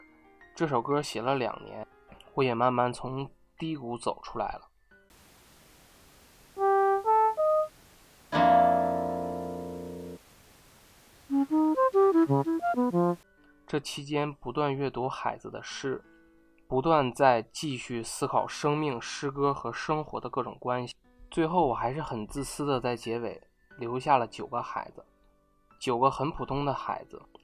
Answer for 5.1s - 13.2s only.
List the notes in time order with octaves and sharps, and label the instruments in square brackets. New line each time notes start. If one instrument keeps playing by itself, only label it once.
[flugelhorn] G4
A4
D#5
[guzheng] F2 A#3 D4 E4
[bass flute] C#4
D#4
C5
G4
E4
C#3
E4
F5
B3
F3